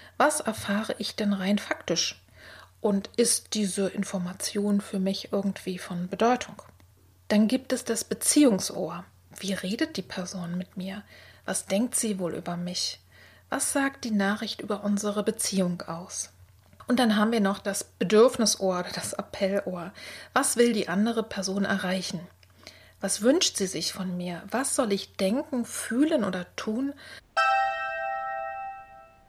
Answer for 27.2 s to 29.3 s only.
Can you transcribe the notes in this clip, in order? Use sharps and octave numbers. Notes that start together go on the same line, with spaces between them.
E5 G5 E6 G6 A#6 E7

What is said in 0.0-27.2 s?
Was erfahre ich denn rein faktisch? Und ist diese Information für mich irgendwie von Bedeutung? Dann gibt es das Beziehungsohr. Wie redet die Person mit mir? Was denkt sie wohl über mich? Was sagt die Nachricht über unsere Beziehung aus? Und dann haben wir noch das Bedürfnisohr oder das Appellohr. Was will die andere Person erreichen? Was wünscht sie sich von mir? Was soll ich denken, fühlen oder tun